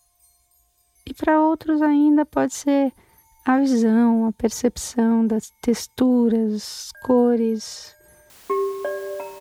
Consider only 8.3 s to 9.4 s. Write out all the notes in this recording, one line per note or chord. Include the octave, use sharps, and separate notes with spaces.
G4
D5
A#5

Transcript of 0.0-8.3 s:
E para outros ainda pode ser a visão, a percepção das texturas, cores,